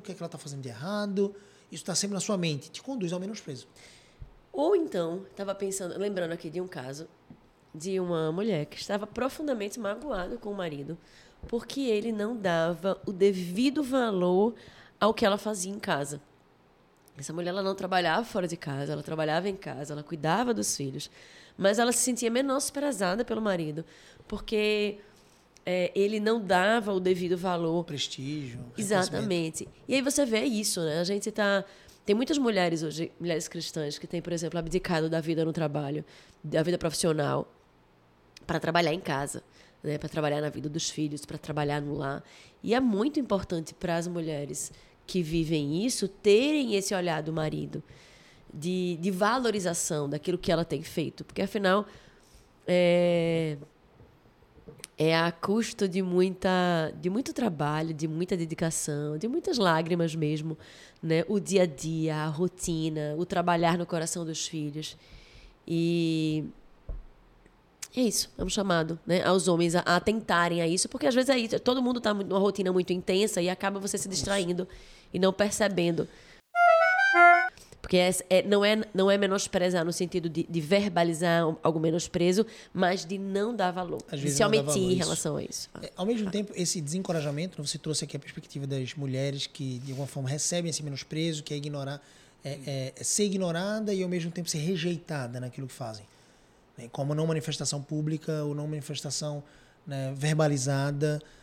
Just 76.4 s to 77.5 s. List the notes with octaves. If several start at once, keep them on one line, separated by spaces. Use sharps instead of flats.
F5
E5
F#5
G5
F4
F#5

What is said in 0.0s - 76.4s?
O que é que ela está fazendo de errado? Isso está sempre na sua mente. Te conduz ao menosprezo. Ou então, estava pensando, lembrando aqui de um caso de uma mulher que estava profundamente magoada com o marido porque ele não dava o devido valor ao que ela fazia em casa. Essa mulher ela não trabalhava fora de casa, ela trabalhava em casa, ela cuidava dos filhos, mas ela se sentia menosprezada pelo marido, porque é, ele não dava o devido valor. Prestígio. Exatamente. E aí você vê isso, né? A gente está tem muitas mulheres hoje, mulheres cristãs, que têm, por exemplo, abdicado da vida no trabalho, da vida profissional, para trabalhar em casa, né, para trabalhar na vida dos filhos, para trabalhar no lar. E é muito importante para as mulheres que vivem isso terem esse olhar do marido de, de valorização daquilo que ela tem feito, porque afinal é, é a custo de muita de muito trabalho, de muita dedicação, de muitas lágrimas mesmo, né? O dia a dia, a rotina, o trabalhar no coração dos filhos. E é isso, é um chamado né, aos homens a, a tentarem a isso, porque às vezes é isso, todo mundo está numa rotina muito intensa e acaba você se distraindo e não percebendo.